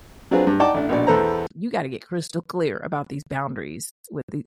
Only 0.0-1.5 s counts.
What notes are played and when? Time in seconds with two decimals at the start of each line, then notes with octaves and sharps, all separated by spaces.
0.31 F#3 C4 D4 F4 G#4 B4
0.47 G2
0.60 D#4 D5 F#5 G5 A5 D6
0.74 A1 D4
0.89 A#1 B2 D5
1.07 E2 A4 B4 C5 A#5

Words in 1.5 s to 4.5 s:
you got to get crystal clear about these boundaries with the,